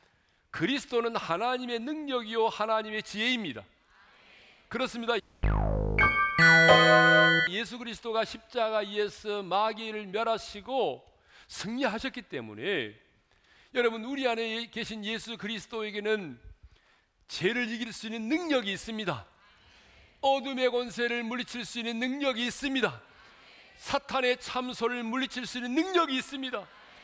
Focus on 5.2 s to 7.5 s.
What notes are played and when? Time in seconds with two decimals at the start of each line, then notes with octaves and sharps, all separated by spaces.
5.43 G#1
5.99 D6 G6 C#7
6.39 E3 F#6 A6 B6
6.68 C5 D#5 F#5 G7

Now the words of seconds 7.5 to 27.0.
예수 그리스도가 십자가에서 마귀를 멸하시고 승리하셨기 때문에 여러분 우리 안에 계신 예수 그리스도에게는 죄를 이길 수 있는 능력이 있습니다. 어둠의 권세를 물리칠 수 있는 능력이 있습니다. 사탄의 참소를 물리칠 수 있는 능력이 있습니다.